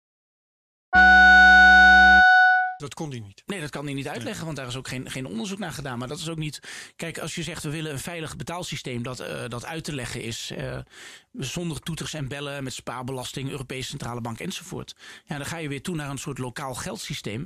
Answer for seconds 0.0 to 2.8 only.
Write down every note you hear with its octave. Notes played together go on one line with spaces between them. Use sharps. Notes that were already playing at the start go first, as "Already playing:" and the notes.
C2 F#5